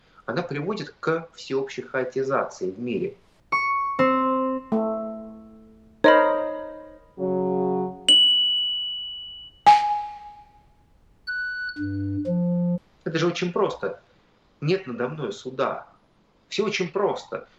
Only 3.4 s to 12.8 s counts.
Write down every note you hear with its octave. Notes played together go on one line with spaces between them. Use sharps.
C#6
C4
A3
D#4 A#4 C5 C#5 D#5 B5
C#3 F#3
F#7
G#5
F#6
G2
F3